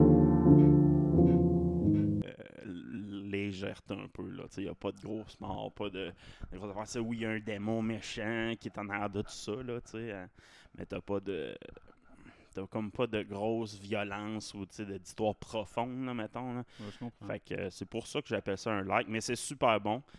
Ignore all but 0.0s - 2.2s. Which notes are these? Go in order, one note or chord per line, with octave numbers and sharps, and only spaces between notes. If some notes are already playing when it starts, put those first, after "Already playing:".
Already playing: D#2 D3 F3 G4 A4
D2 D3 F3
E2 C#3 F3
G#2 D#3